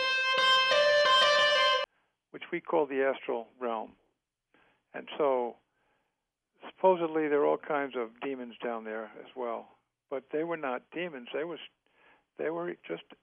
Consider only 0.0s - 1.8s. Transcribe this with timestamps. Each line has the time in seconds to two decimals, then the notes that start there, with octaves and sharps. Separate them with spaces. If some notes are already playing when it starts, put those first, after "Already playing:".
Already playing: C5
0.38 C5
0.71 D5
1.05 C5
1.21 D5
1.39 D5
1.55 C5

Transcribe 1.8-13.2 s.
which we call the astral realm. And so, supposedly, there are all kinds of demons down there as well. But they were not demons. They was they were just